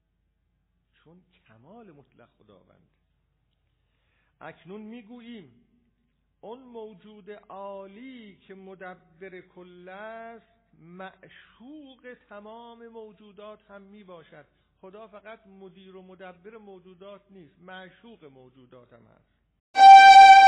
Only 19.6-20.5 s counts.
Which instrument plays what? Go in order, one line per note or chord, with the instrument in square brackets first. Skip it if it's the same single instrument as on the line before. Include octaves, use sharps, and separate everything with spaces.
[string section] G5